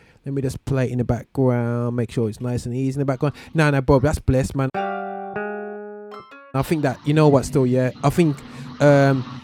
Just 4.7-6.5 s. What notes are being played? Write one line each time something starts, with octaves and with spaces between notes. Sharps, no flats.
G3 F#4 G4 F5
G#3
C6 E6
C#4